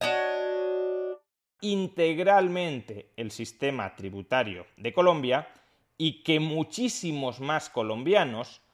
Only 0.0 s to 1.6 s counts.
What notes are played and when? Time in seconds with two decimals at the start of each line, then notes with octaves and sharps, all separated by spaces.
0.01 D4 F#4 C#5 D#5